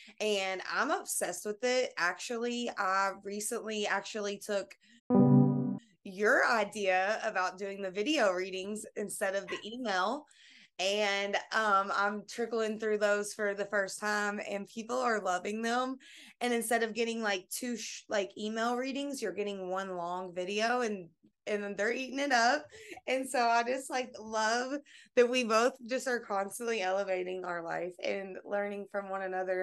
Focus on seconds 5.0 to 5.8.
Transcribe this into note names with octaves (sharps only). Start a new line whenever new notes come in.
C#3 G3 B3